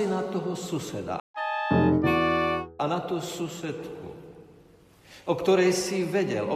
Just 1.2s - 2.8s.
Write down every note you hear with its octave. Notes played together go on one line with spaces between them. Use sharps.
D#5 G#5 A5
F1 B1
E2 F#4 D5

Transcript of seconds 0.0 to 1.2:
si na toho suseda